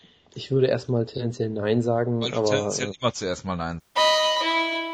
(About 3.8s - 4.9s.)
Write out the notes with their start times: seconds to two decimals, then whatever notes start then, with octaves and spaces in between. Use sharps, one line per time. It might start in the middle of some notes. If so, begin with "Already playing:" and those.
3.96 D#5 B5
4.43 E4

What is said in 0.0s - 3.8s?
ich würde erstmal tendenziell Nein sagen, Weil du aber tendenziell äh, immer zuerst mal Nein